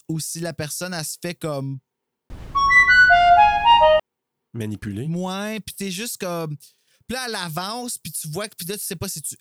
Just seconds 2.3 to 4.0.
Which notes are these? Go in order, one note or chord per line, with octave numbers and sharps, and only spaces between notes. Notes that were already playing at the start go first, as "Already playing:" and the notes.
C#6
B6
F#6
F5
G#5
A#5
D#5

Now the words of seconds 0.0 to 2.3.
ou si la personne, elle se fait comme